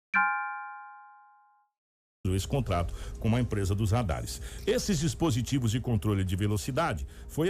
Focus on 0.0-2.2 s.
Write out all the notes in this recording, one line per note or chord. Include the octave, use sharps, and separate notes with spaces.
G#5 C6 F6 G6 A6 D7